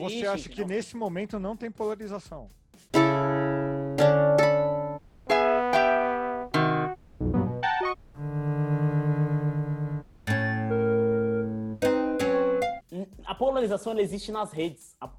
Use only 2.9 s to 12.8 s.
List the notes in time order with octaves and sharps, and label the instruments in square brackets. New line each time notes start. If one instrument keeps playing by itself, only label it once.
[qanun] C#3 E4 A4 D6
D3 C#4 D4
A4 B5
[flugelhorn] B3 [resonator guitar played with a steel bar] G#4 E5 G#5
[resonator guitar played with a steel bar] G4 E5 G5
[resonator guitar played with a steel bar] C3 D#3 [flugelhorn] F#4
[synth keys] B1 F2
G2 A#2 F#3 B3
B2
F#5 G5 A5 A#5
F#4 D#5 C#6
[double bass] D3 D#3
[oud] A2 C#4 [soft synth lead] A6
[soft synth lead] A#4
[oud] C4 D#4 [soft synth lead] B4
[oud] F#3 C4 C#4
F5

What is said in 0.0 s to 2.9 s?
Você acha que entendeu? nesse momento não tem polarização?